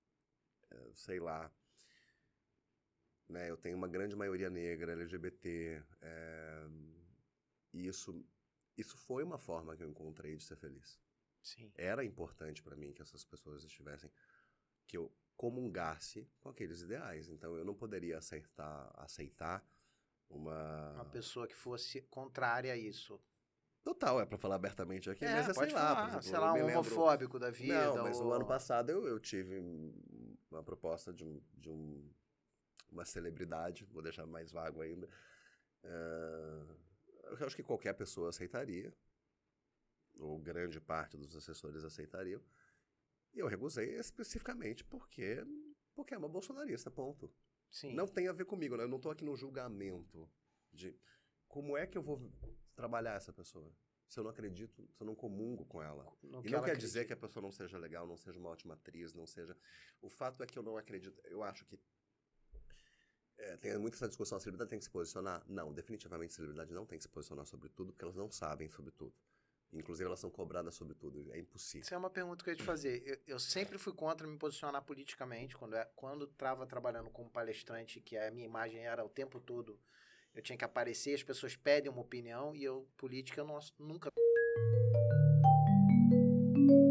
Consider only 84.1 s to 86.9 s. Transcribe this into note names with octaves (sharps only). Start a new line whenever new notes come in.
A#4
G#6
A2
B4
D5
D3
G5
G3
A#3
B4
C#4
C#5